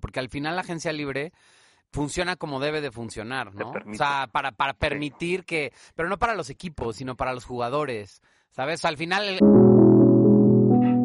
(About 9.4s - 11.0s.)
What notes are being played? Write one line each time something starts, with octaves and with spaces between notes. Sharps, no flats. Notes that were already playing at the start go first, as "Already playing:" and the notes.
Already playing: G#3 C#4 E4
B2
E4
C#4
G#3
B2
B3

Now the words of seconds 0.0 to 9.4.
porque al final la agencia libre funciona como debe de funcionar, ¿no? O sea, para, para permitir que, pero no para los equipos, sino para los jugadores. ¿Sabes? al final